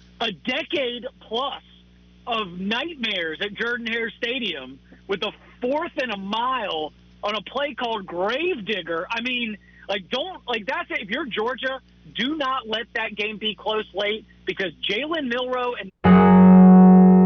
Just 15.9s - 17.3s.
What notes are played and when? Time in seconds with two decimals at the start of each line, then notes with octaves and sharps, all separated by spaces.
16.04 F#2 F#3 G#4 F#5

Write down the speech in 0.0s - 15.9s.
a decade plus of nightmares at Jordan Hare Stadium with a fourth and a mile on a play called Gravedigger. I mean, like, don't, like, that's it. If you're Georgia, do not let that game be close late because Jalen Milroe and